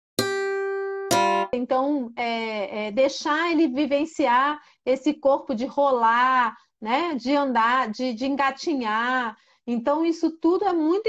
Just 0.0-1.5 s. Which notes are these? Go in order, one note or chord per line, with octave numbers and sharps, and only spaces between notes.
G4
G3 F4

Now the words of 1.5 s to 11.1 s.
então, é, é deixar ele vivenciar esse corpo de rolar, né, de andar, de, de engatinhar, então, isso tudo é muito